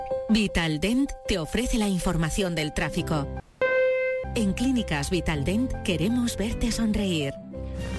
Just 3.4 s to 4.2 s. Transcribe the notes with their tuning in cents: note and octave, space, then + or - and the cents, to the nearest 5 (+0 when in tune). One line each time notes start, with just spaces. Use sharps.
C5 -25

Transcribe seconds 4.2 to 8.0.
En Clínicas Vitaldent queremos verte sonreír.